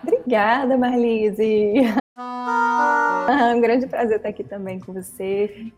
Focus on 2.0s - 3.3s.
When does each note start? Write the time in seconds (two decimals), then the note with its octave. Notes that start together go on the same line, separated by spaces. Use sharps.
2.17 B3
2.47 A#4
2.78 D4
3.08 F#3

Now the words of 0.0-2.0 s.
Obrigada, Marlise!